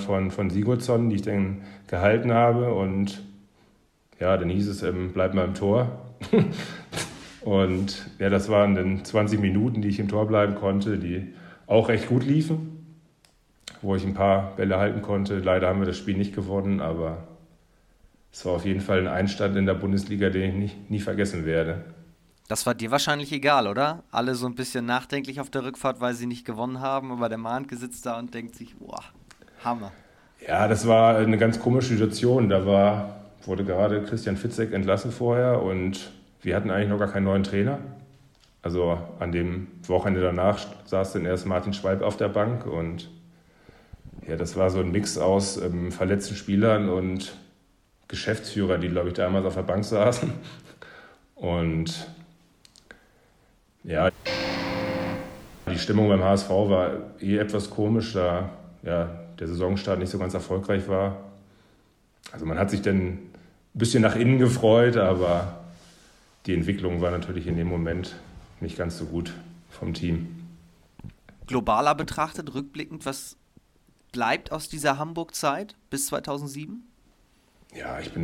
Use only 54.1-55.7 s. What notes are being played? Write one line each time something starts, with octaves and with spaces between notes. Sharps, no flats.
F2 G#2 D#3 C#4 E4 C5